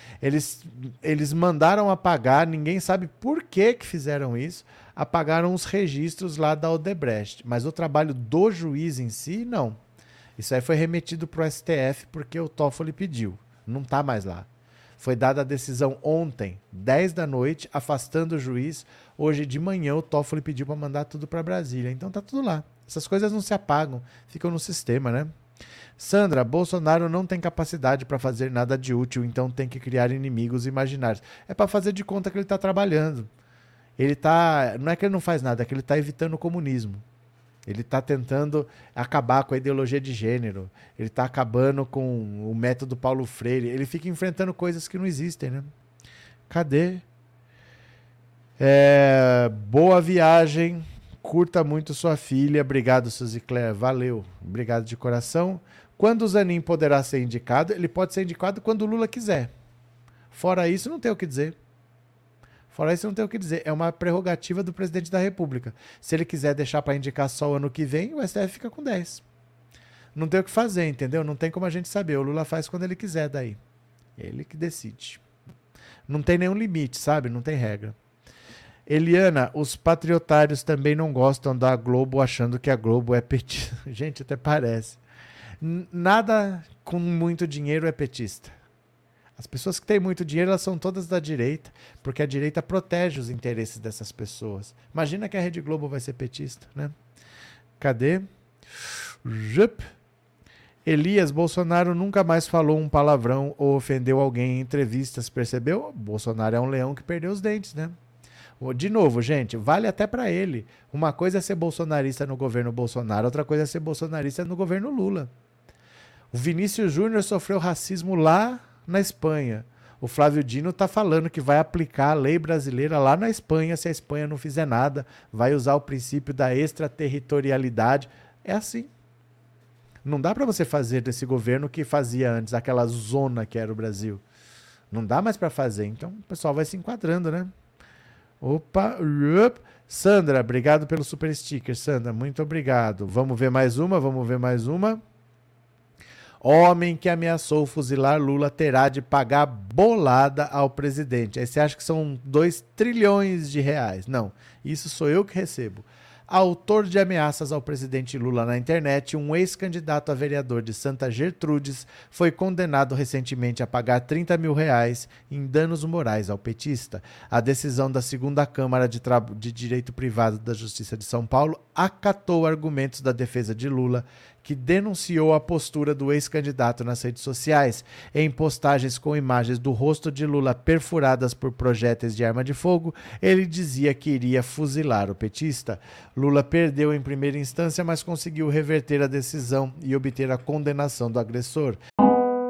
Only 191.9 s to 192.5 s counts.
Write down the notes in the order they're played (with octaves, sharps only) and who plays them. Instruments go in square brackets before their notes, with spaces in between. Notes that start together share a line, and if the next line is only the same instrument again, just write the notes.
[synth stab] G#3 [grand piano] B3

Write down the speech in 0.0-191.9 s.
Eles, eles mandaram apagar, ninguém sabe por que, que fizeram isso, apagaram os registros lá da Odebrecht. Mas o trabalho do juiz em si, não. Isso aí foi remetido para o STF porque o Toffoli pediu. Não está mais lá. Foi dada a decisão ontem, 10 da noite, afastando o juiz. Hoje de manhã o Toffoli pediu para mandar tudo para Brasília. Então tá tudo lá. Essas coisas não se apagam, ficam no sistema, né? Sandra, Bolsonaro não tem capacidade para fazer nada de útil, então tem que criar inimigos imaginários. É para fazer de conta que ele está trabalhando. Ele tá, não é que ele não faz nada, é que ele está evitando o comunismo. Ele está tentando acabar com a ideologia de gênero. Ele está acabando com o método Paulo Freire. Ele fica enfrentando coisas que não existem, né? Cadê? É, boa viagem. Curta muito sua filha. Obrigado, Suzy Claire. Valeu. Obrigado de coração. Quando o Zanin poderá ser indicado? Ele pode ser indicado quando o Lula quiser. Fora isso, não tem o que dizer. Fora isso, não tem o que dizer. É uma prerrogativa do presidente da República. Se ele quiser deixar para indicar só o ano que vem, o STF fica com 10. Não tem o que fazer, entendeu? Não tem como a gente saber. O Lula faz quando ele quiser daí. Ele que decide. Não tem nenhum limite, sabe? Não tem regra. Eliana, os patriotários também não gostam da Globo achando que a Globo é petista. Gente, até parece. Nada com muito dinheiro é petista. As pessoas que têm muito dinheiro, elas são todas da direita, porque a direita protege os interesses dessas pessoas. Imagina que a Rede Globo vai ser petista, né? Cadê? Jup. Elias Bolsonaro nunca mais falou um palavrão ou ofendeu alguém em entrevistas, percebeu? Bolsonaro é um leão que perdeu os dentes, né? De novo, gente, vale até para ele. Uma coisa é ser bolsonarista no governo Bolsonaro, outra coisa é ser bolsonarista no governo Lula. O Vinícius Júnior sofreu racismo lá na Espanha. O Flávio Dino está falando que vai aplicar a lei brasileira lá na Espanha se a Espanha não fizer nada, vai usar o princípio da extraterritorialidade. É assim. Não dá para você fazer desse governo que fazia antes, aquela zona que era o Brasil. Não dá mais para fazer. Então o pessoal vai se enquadrando, né? Opa, up. Sandra, obrigado pelo super sticker, Sandra, muito obrigado. Vamos ver mais uma, vamos ver mais uma. Homem que ameaçou fuzilar Lula terá de pagar bolada ao presidente. Aí você acha que são 2 trilhões de reais. Não, isso sou eu que recebo. Autor de ameaças ao presidente Lula na internet, um ex-candidato a vereador de Santa Gertrudes foi condenado recentemente a pagar 30 mil reais em danos morais ao petista. A decisão da segunda Câmara de, de Direito Privado da Justiça de São Paulo acatou argumentos da defesa de Lula que denunciou a postura do ex-candidato nas redes sociais. Em postagens com imagens do rosto de Lula perfuradas por projéteis de arma de fogo, ele dizia que iria fuzilar o petista. Lula perdeu em primeira instância, mas conseguiu reverter a decisão e obter a condenação do agressor.